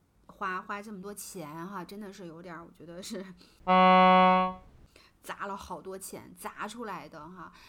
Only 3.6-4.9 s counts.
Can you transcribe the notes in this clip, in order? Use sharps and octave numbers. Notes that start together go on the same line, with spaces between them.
F#3